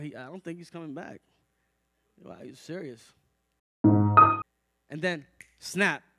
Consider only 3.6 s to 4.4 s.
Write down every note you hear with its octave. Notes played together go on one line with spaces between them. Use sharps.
G#2
D#6